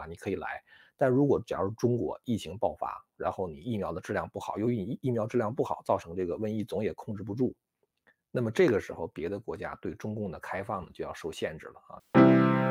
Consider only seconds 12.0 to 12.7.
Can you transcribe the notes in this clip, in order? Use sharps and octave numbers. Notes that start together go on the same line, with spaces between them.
C3 E3 G3 C4 E4